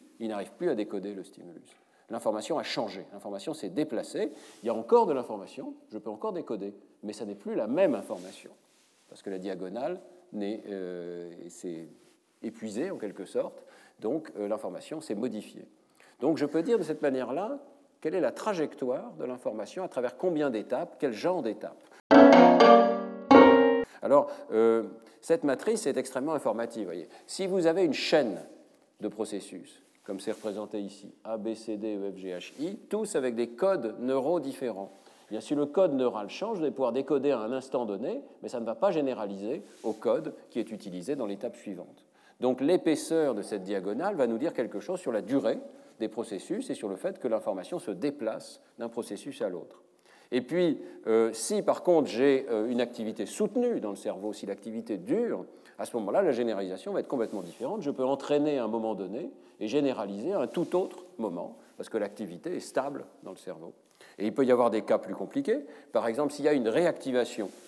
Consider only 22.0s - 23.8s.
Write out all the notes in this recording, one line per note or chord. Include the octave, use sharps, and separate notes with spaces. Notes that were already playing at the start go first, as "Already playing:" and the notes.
A3 B3 C#4 E5
F3 B3 D#4
G3 A#3 D5
C4 C#4 A#4